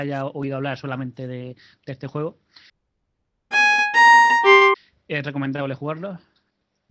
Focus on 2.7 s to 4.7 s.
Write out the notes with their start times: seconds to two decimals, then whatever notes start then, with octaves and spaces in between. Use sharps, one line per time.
3.52 G#5
3.94 A#5
4.44 G4 C6